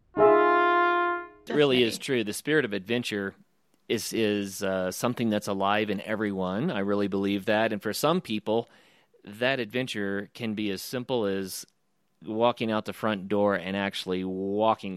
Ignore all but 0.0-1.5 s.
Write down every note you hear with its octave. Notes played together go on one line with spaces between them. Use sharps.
D#4 F4 G#4 E5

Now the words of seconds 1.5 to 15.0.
Definitely. really is true. The spirit of adventure is is uh, something that's alive in everyone. I really believe that, and for some people, that adventure can be as simple as walking out the front door and actually walking